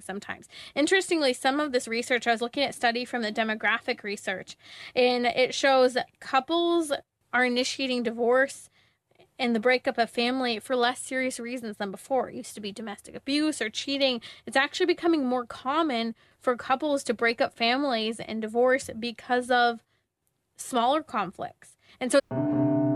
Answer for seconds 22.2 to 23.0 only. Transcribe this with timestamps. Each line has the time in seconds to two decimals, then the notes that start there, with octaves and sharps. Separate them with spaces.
22.31 C3
22.37 D3
22.53 C3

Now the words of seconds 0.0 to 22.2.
sometimes. Interestingly, some of this research, I was looking at study from the demographic research, and it shows that couples are initiating divorce and the breakup of family for less serious reasons than before. It used to be domestic abuse or cheating. It's actually becoming more common for couples to break up families and divorce because of smaller conflicts. And so